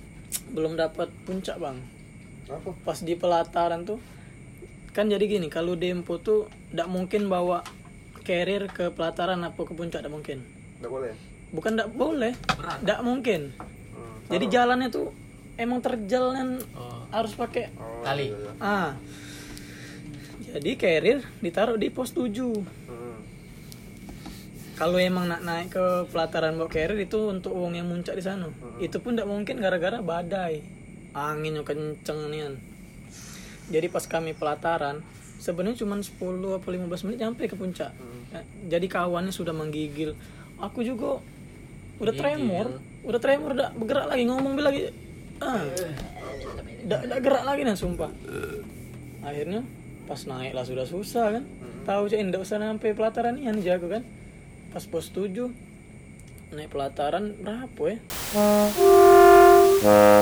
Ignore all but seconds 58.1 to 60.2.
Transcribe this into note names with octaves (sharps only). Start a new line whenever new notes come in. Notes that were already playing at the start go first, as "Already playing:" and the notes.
G#3
F4 G4
G#2